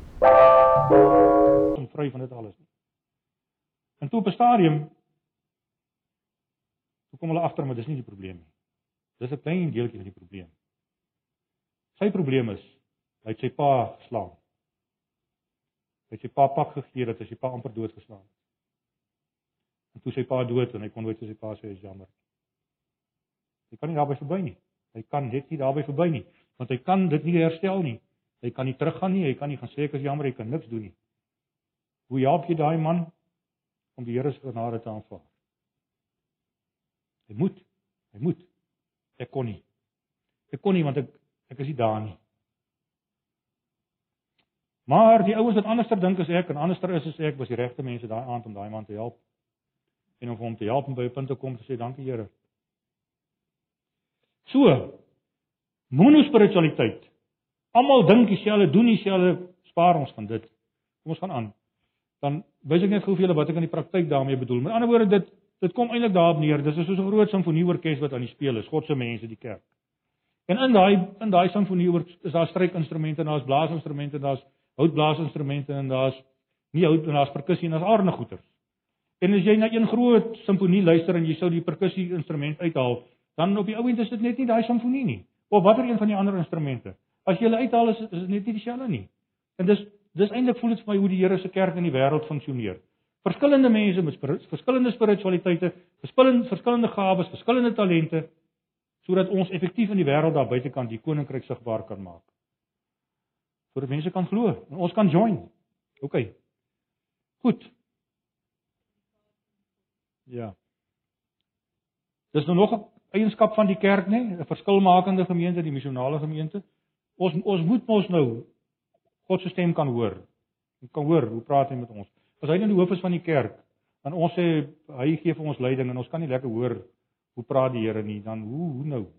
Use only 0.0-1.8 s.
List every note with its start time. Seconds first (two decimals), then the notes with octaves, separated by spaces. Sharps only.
0.22 C5 D5 E5 G5 A5 D6
0.90 D#4 G#4 B4 C#5 F5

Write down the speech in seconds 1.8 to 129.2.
en vry van dit alles nie. En toe op 'n stadium toe kom hulle agter maar dis nie die probleem nie. Dis 'n klein deeltjie van die probleem. Sy probleem is hy het sy pa geslaan. Hy het sy pa pak gegee dat hy sy pa amper doodgeslaan het. En toe sy pa dood en hy kon nooit vir sy pa sê hy is jammer. Hy kan nie daarby verby nie. Hy kan net nie daarby verby nie, want hy kan dit nie herstel nie. Hy kan nie teruggaan nie, hy kan nie gaan sê ek is jammer, hy kan niks doen nie. Hoe help jy daai man om die Here se genade te aanvaar? Hy moet, hy moet. Ek kon nie. Ek kon nie want ek ek is nie daar nie. Maar die ouens wat anderster dink as ek en anderster is as ek, was die regte mense daai aand om daai man te help en om hom te help om by 'n punt te kom te sê dankie Here. So monospiritualiteit. Almal dink dieselfde, doen dieselfde, spaar ons van dit. Kom ons gaan aan. Dan wys ek net gou vir julle wat ek in die praktyk daarmee bedoel. Met ander woorde dit dit kom eintlik daarop neer. Dis soos 'n groot simfonieorkes wat aan die speel is, God se mense die kerk. En in daai in daai simfonieorkes is daar strykinstrumente, daar's blaasinstrumente, daar's houtblaasinstrumente en daar's nie hout en daar's perkussie en daar's aardige goeters. En as jy na een groot simfonie luister en jy sou die perkussie instrument uithaal, dan op die ou end is dit net nie daai simfonie nie. Of watter een van die ander instrumente. As jy hulle uithaal is, is dit net nie dieselfde nie. En dis dis eintlik voel dit vir my hoe die Here se kerk in die wêreld funksioneer. Verskillende mense met verskillende spiritualiteite, verskillende verskillende gawes, verskillende talente sodat ons effektief in die wêreld daar buitekant die koninkryk sigbaar kan maak. Sodat mense kan glo en ons kan join. OK. Goed. Ja. Dis nou nog 'n eienskap van die kerk, nê? 'n Verskilmakende gemeente, die missionale gemeente. Ons ons moet mos nou God se stem kan hoor. Ons kan hoor hoe praat hy met ons. As hy nou die hoof is van die kerk, dan ons sê hy gee vir ons leiding en ons kan nie lekker hoor hoe praat die Here nie, dan hoe hoe nou?